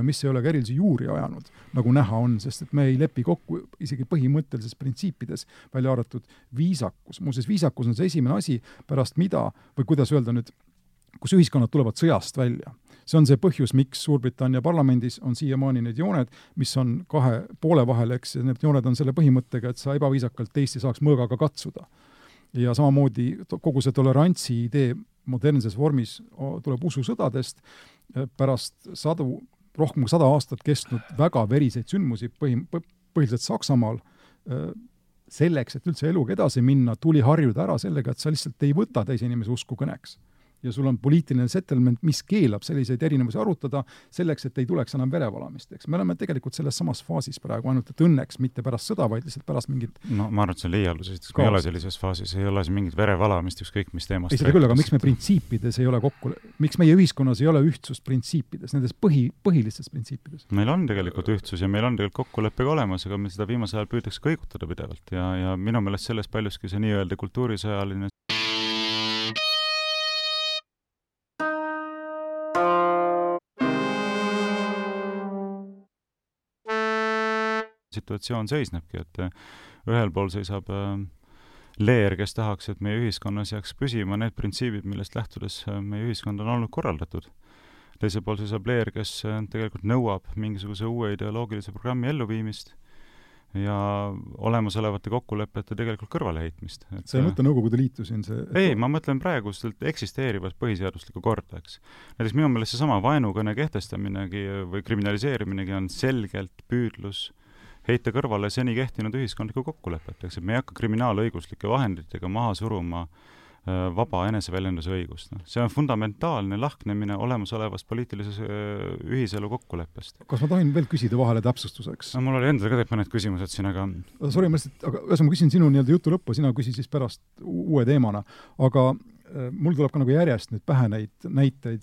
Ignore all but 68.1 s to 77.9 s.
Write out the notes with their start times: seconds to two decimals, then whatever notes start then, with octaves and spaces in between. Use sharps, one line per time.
68.30 A2
69.36 D#5
71.40 D#4
72.55 F3
73.61 C3 D#3 G3 G#3 C5
76.68 A3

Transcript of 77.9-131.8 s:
situatsioon seisnebki, et ühel pool seisab äh, leer, kes tahaks, et meie ühiskonnas jääks püsima need printsiibid, millest lähtudes äh, meie ühiskond on olnud korraldatud. teisel pool seisab leer, kes äh, tegelikult nõuab mingisuguse uue ideoloogilise programmi elluviimist ja olemasolevate kokkulepete tegelikult kõrvaleheitmist. sa ei mõtle Nõukogude Liitu siin see et... ei, ma mõtlen praegust eksisteerivat põhiseaduslikku korda, eks. näiteks minu meelest seesama vaenukõne kehtestaminegi või kriminaliseeriminegi on selgelt püüdlus heita kõrvale seni kehtinud ühiskondlikku kokkulepet, eks, et me ei hakka kriminaalõiguslike vahenditega maha suruma äh, vaba eneseväljenduse õigust, noh. see on fundamentaalne lahknemine olemasolevast poliitilises äh, ühiselu kokkuleppest. kas ma tohin veel küsida vahele täpsustuseks? no mul oli endal ka tegelikult mõned küsimused siin, aga sorry, ma lihtsalt, aga ühesõnaga ma küsin sinu nii-öelda jutu lõppu, sina küsi siis pärast uue teemana, aga äh, mul tuleb ka nagu järjest nüüd pähe neid näiteid